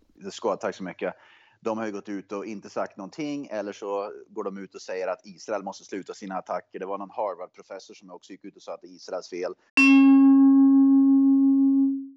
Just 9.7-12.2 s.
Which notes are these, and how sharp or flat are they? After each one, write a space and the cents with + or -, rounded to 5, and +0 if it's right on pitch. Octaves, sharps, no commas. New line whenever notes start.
C#4 -30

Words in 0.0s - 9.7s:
The Squad, tack så mycket de har ju gått ut och inte sagt någonting eller så går de ut och säger att Israel måste sluta sina attacker. Det var någon Harvard-professor som också gick ut och sa att det är Israels fel.